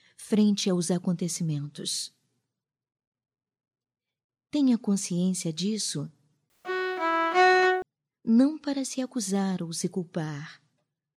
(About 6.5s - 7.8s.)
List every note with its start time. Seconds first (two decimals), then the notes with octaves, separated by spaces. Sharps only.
6.66 F#4
6.99 E4
7.34 F#4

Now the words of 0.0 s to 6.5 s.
frente aos acontecimentos? Tenha consciência disso,